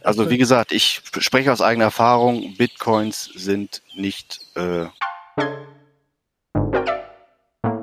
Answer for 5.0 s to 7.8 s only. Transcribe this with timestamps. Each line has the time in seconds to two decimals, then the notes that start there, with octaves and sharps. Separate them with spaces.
5.01 F5 G5 A5 C6 C#6 F#6
5.37 C#3 D4 A4 D#5 C6 G#6
6.55 G1 G#2 D3
6.73 C4 F#4 A#4 D5 G5
6.86 D5 E5 F5 E6 C#7 D7
7.64 A2 A#3